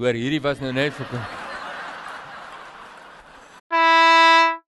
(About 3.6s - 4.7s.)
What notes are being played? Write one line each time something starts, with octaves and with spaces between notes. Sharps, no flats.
E4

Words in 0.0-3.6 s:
Hoor, hierdie was nou net vir